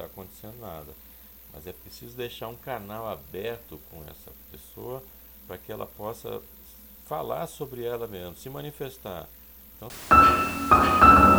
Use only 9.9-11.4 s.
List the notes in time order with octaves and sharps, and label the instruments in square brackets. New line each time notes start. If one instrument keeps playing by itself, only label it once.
[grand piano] E6
D#6
E6
E6